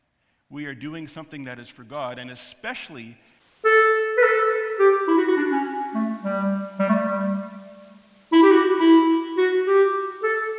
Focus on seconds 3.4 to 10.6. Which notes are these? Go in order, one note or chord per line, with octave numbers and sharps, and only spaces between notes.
A4
B4
A4
G4
E4
F#4
F#4
D4
C#4
A3
G3
G3
A3
G3
E4
G4
F#4
E4
F#4
G4
A4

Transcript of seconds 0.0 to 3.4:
we are doing something that is for God, and especially